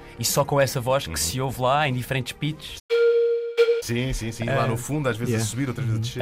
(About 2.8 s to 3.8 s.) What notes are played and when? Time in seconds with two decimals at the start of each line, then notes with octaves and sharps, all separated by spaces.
2.90 A#4
3.58 A#4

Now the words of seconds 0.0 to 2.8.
E só com essa voz que se ouve lá em diferentes pitches.